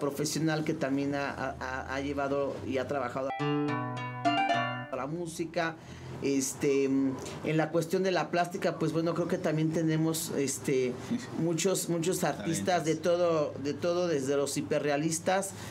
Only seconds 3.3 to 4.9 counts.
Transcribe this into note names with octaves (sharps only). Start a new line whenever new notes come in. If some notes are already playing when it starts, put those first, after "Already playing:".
Already playing: E5 G5
D3
B2
B3
D4 F5
G5
B2 D5 F5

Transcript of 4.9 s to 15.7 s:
a la música. Este en la cuestión de la plástica pues bueno creo que también tenemos este muchos muchos artistas de todo de todo desde los hiperrealistas